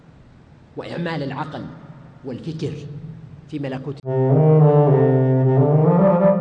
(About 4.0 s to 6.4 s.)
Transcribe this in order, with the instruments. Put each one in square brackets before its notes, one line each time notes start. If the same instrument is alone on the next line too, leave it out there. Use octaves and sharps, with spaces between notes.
[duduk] C3
D#3
D3
C3
C3
D3
D#3
F3
G3
F3
G3